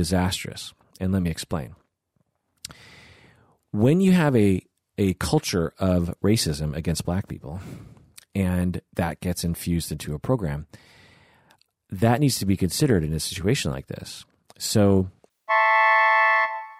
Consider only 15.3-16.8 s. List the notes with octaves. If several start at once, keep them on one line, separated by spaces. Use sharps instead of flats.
E5 A5 C6 C#6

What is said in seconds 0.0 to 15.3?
disastrous. And let me explain. When you have a, a culture of racism against black people, and that gets infused into a program, that needs to be considered in a situation like this. So